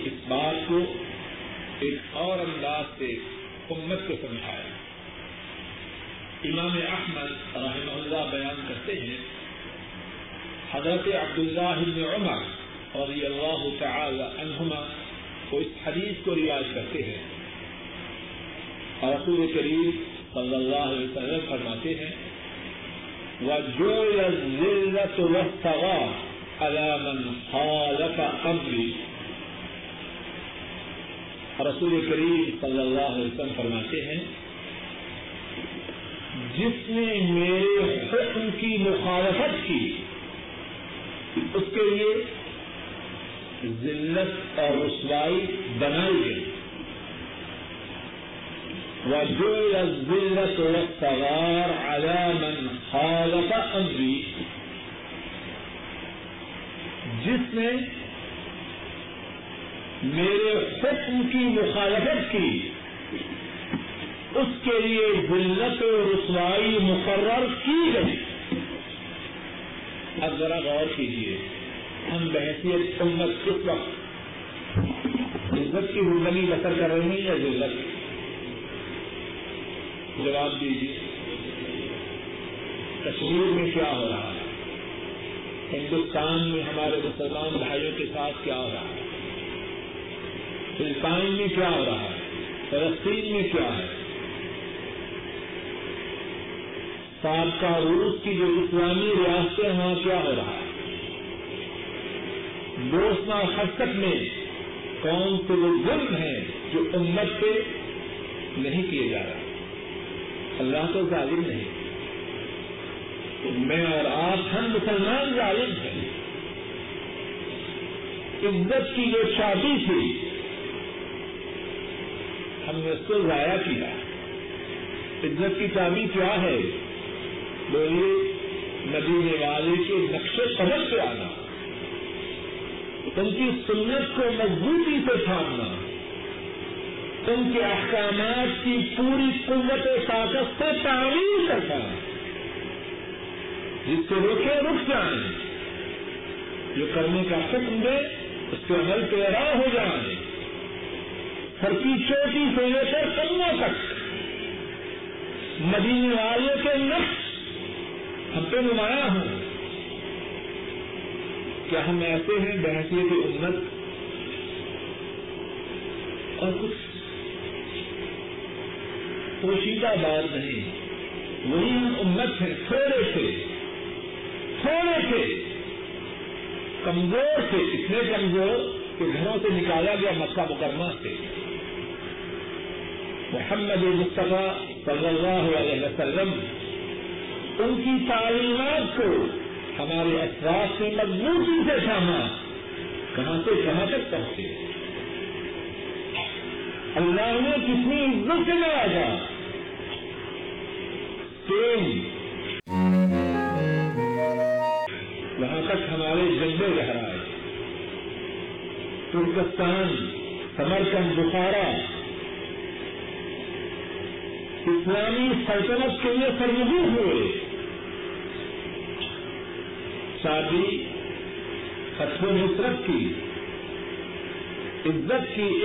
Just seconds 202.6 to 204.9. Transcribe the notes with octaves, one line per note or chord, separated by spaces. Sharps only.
F#2 F#3 A#5
C#5
F2 F3 C#5
G#4
D#3 C#5
G#4
B2 A#4
D#5
D#5
A#5